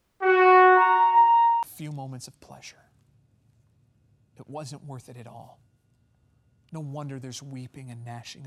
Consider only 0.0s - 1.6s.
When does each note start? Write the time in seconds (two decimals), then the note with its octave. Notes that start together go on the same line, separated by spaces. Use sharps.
0.22 F#4
0.77 A#5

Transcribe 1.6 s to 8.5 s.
few moments of pleasure. It wasn't worth it at all. No wonder there's weeping and gnashing